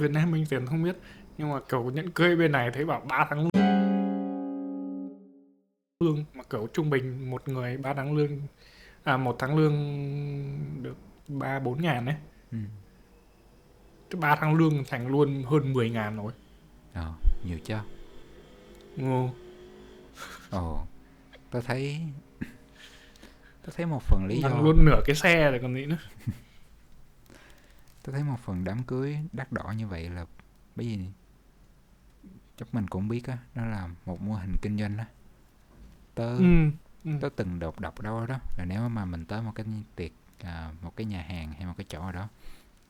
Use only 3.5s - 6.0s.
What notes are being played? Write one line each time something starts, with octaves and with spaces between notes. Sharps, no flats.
G3 C#4 G#4 C5 E5 F#5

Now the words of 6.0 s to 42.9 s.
lương mà kiểu trung bình một người 3 tháng lương à một tháng lương được ba bốn ngàn ấy. Ừ. Ba tháng lương thành luôn hơn 10 ngàn rồi ờ nhiều chưa Ngu. ồ tớ thấy tớ thấy một phần lý do luôn nửa cái xe rồi còn gì nữa Tôi thấy một phần đám cưới đắt đỏ như vậy là bởi vì chắc mình cũng biết á, nó là một mô hình kinh doanh á. Tớ ừ. ừ. tớ từng đọc đọc đâu đó là nếu mà mình tới một cái tiệc à, một cái nhà hàng hay một cái chỗ ở đó